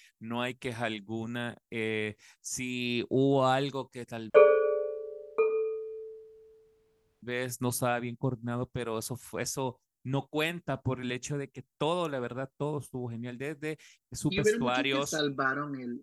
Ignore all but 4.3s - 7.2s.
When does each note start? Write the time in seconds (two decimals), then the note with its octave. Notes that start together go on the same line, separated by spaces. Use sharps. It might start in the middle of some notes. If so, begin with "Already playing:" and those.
4.34 G#4 A4 C5 D5
5.38 A4